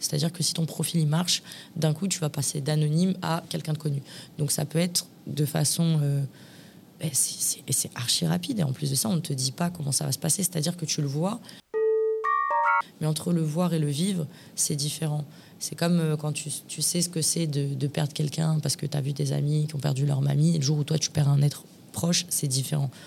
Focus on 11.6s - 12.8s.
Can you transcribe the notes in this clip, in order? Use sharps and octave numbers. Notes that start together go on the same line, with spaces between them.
A4
C#6 D6 A#6
D5 A#5
C#6 E6 F6 B6 C#7